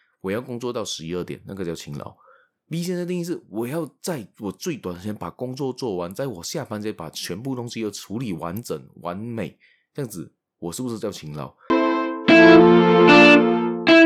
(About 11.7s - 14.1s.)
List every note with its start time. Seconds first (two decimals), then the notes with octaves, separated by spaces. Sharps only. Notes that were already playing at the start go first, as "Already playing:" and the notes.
Already playing: C4 E4 A4 C5
12.29 F3 A#3 E4 F4 A4
13.09 D4
13.88 E4